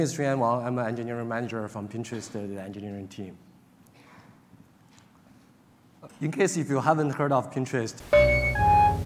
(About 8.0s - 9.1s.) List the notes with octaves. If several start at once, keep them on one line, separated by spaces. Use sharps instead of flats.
B1 C3 D5 C#7
G1 E2 G#5